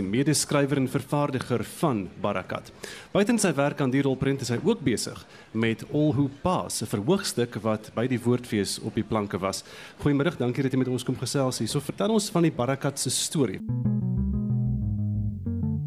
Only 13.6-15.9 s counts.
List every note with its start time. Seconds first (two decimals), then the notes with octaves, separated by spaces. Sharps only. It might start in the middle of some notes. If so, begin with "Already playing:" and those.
Already playing: A3
13.69 B2
13.85 B2 G#3
14.02 B2 F#3
14.17 C#2 G3
14.33 B2 G#3
14.50 B2
14.66 B1
14.82 G#2
14.98 G#2
15.14 A#1
15.31 F#1
15.46 F#2 A#3
15.63 D3 A3